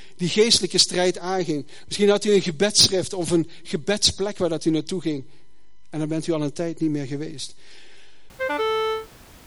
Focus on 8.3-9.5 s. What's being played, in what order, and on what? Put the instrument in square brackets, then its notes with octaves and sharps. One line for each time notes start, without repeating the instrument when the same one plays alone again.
[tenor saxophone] C5
D4
A4